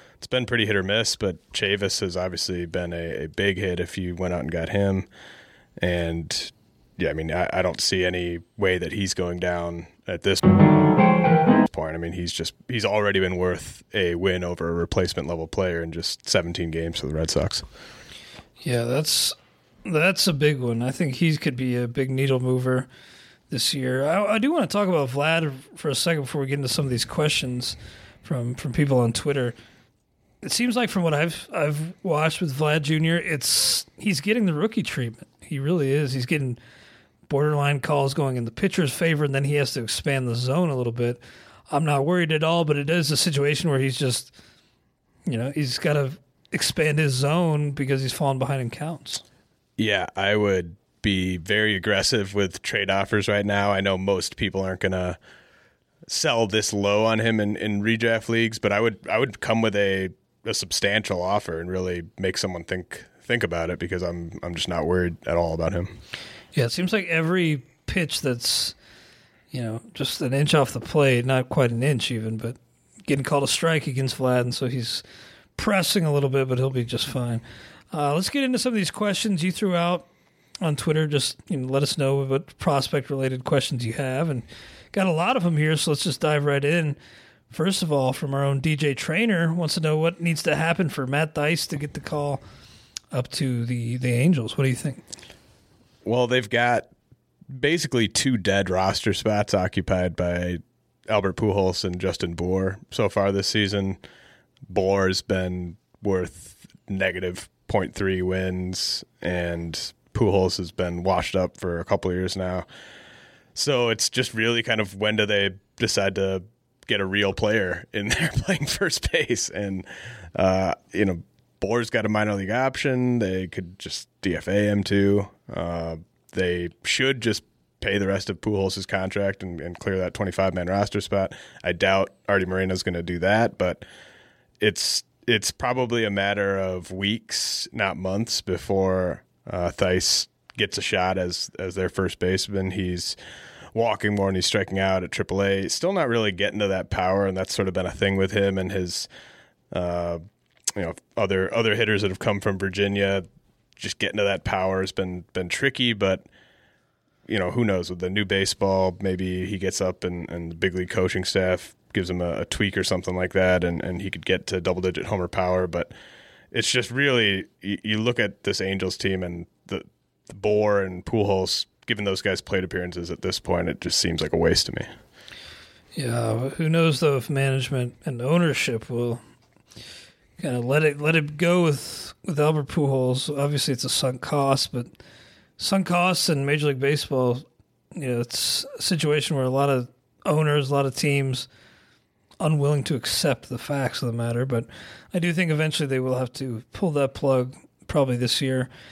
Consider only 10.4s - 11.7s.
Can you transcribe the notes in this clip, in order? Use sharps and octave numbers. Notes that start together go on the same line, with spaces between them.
E2 G2 F#3
D3 D#3 F#3 G3 A3 D4
F3 G#3 C5 C#5 G5
E3 A#4 B4 G5
G#3 A3 B3 C4 D#4 E4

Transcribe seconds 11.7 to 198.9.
point. I mean, he's just he's already been worth a win over a replacement level player in just 17 games for the Red Sox. Yeah, that's that's a big one. I think he could be a big needle mover this year. I, I do want to talk about Vlad for a second before we get into some of these questions from from people on Twitter. It seems like from what I've I've watched with Vlad Jr., it's he's getting the rookie treatment. He really is. He's getting borderline calls going in the pitcher's favor, and then he has to expand the zone a little bit. I'm not worried at all, but it is a situation where he's just, you know, he's got to expand his zone because he's falling behind in counts. Yeah, I would be very aggressive with trade offers right now. I know most people aren't going to sell this low on him in, in redraft leagues, but I would I would come with a, a substantial offer and really make someone think think about it because I'm I'm just not worried at all about him. Yeah, it seems like every pitch that's, you know, just an inch off the plate, not quite an inch even, but getting called a strike against Vlad, and so he's pressing a little bit, but he'll be just fine. Uh, let's get into some of these questions you threw out on Twitter. Just you know, let us know what prospect related questions you have, and got a lot of them here. So let's just dive right in. First of all, from our own DJ Trainer wants to know what needs to happen for Matt Thaiss to get the call up to the the Angels. What do you think? Well, they've got basically two dead roster spots occupied by Albert Pujols and Justin Bour so far this season. Bour's been worth negative 0.3 wins, and Pujols has been washed up for a couple years now. So it's just really kind of when do they decide to get a real player in there playing first base? And, uh, you know, Bour's got a minor league option. They could just DFA him too. Uh, they should just pay the rest of Pujols' contract and, and clear that 25 man roster spot. I doubt Artie Moreno's going to do that, but it's it's probably a matter of weeks, not months, before uh, gets a shot as as their first baseman. He's walking more and he's striking out at AAA. Still not really getting to that power, and that's sort of been a thing with him and his. Uh, you know, other other hitters that have come from Virginia, just getting to that power has been been tricky, but you know, who knows with the new baseball, maybe he gets up and, and the big league coaching staff gives him a, a, tweak or something like that, and, and he could get to double digit homer power. But it's just really, you, you look at this Angels team and the, the Bour and Pujols, given those guys plate appearances at this point, it just seems like a waste to me. Yeah, who knows though if management and ownership will kind of let it let it go with with Albert Pujols. Obviously, it's a sunk cost, but sunk costs in Major League Baseball, you know, it's a situation where a lot of owners, a lot of teams, unwilling to accept the facts of the matter. But I do think eventually they will have to pull that plug, probably this year.